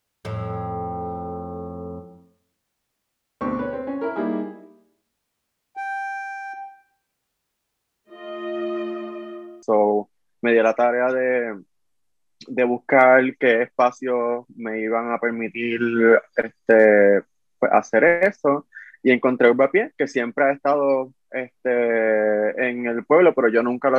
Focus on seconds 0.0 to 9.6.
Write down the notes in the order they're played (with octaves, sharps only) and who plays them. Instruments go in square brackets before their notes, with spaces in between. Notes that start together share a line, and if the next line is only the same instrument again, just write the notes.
[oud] F2 A2
[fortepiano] D2 B2 C4 D4 C#6
B4 C#5
C4
C#4
E4 A#4
G3 A#3 D#4 E4 G#4
[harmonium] G5
[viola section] A3 F4 D#5